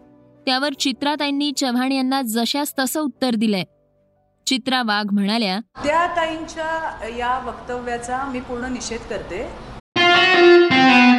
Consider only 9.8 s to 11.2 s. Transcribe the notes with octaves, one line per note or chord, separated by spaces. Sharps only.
F4
F#4
F4
C4
B3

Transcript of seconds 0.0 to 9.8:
त्यावर चित्राताईंनी चव्हाण यांना जशास तसं उत्तर दिलंय. चित्रा वाघ म्हणाल्या विद्याताईंच्या या वक्तव्याचा मी पूर्ण निषेध करते